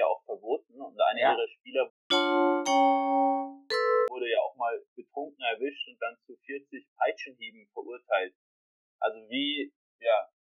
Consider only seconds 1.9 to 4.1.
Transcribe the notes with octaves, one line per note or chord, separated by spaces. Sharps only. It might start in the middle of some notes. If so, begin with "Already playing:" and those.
D4 F4 C#5 F#5 A5 C6
C#4 C#5 G5 A#5
A4 B4 C6 E6